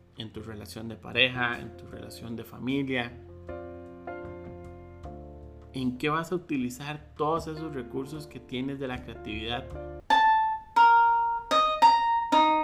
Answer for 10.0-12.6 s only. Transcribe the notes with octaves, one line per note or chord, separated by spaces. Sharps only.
A5
A#4
D#5
A#5
D#4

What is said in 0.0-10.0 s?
en tu relación de pareja, en tu relación de familia? En qué vas a utilizar todos esos recursos que tienes de la creatividad